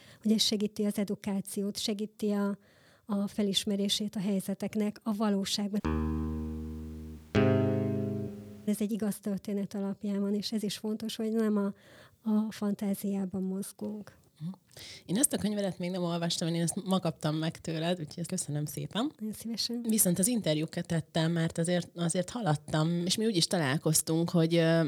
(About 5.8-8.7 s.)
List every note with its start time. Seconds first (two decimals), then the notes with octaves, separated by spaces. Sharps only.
5.85 D#2
7.35 G#2 C3